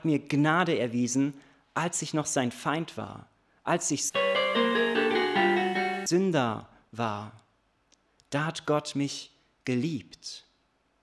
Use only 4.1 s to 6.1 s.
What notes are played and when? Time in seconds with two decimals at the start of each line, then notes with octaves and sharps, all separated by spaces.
4.15 G3 B4 C#5
4.35 C5 D5
4.55 A#3 A#4 C5
4.75 G#4 A#4
4.95 D4 G4 A4
5.11 G4
5.15 F#4 G#4
5.36 G3 F4 G4
5.56 F#4
5.75 G3 F#4